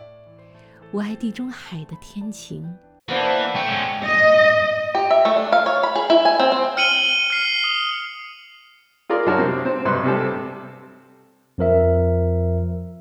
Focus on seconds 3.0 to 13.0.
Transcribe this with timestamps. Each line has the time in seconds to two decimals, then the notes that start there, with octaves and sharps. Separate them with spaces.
3.09 E3 A#3 B3 D4 C5
3.55 A3 G5
3.68 G#2 C#4
4.05 D#5
4.95 G4
5.11 E5
5.25 A3
5.36 D4
5.52 F5
5.66 C#5
5.83 B5
5.95 G#4
6.10 E4
6.25 G#5
6.39 C4
6.52 C4
6.77 F6 C#7 D#7 F#7 G7
7.30 F6 C7
7.64 D#6
9.09 F4 G#4 A#4 D5
9.26 F#2 D4 F#4 A#4 C#5 A5
9.38 C3 C4
9.65 C4 C5
9.85 B1 G2 C3 B4 C6
10.04 C3 G3 C4 A4
11.58 F2 F3 A#4 E5